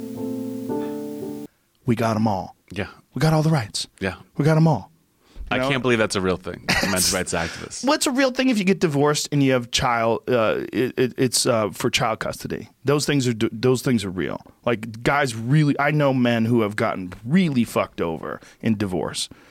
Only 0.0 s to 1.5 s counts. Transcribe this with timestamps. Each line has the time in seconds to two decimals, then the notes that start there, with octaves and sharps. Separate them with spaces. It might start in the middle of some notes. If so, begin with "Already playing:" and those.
Already playing: A#2 A3 C4
0.15 A#2 A3 C4
0.68 D3 A3 D4 G4
1.21 D3 A3 D4 G4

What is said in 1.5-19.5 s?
we got them all. Yeah. We got all the rights. Yeah. We got them all. I know? can't believe that's a real thing. Men's rights activists. What's a real thing if you get divorced and you have child? Uh, it, it, it's uh, for child custody. Those things are those things are real. Like guys, really, I know men who have gotten really fucked over in divorce,